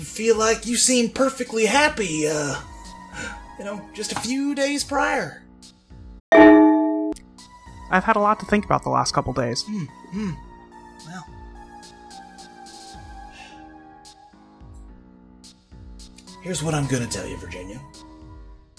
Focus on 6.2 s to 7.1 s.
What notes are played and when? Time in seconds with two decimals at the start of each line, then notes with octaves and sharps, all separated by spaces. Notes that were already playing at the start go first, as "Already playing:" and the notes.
6.32 E5
6.35 G#4
6.37 D#4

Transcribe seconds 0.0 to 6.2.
but feel like you seem perfectly happy, uh, you know, just a few days prior.